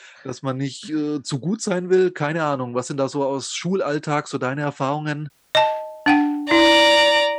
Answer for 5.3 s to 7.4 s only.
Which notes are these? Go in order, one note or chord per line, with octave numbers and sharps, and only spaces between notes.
D#5 A5
D4 F#5 G5
E4 D5 A#5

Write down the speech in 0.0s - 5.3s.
dass man nicht äh, zu gut sein will? Keine Ahnung. Was sind da so aus Schulalltag so deine Erfahrungen?